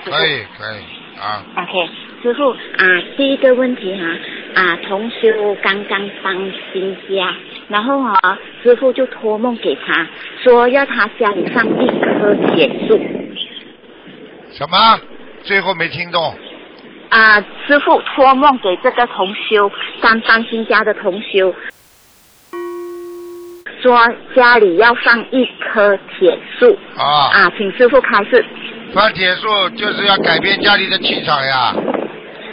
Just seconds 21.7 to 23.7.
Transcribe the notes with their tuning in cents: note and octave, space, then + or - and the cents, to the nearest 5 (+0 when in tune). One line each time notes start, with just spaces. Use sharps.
F4 +0 C#6 -5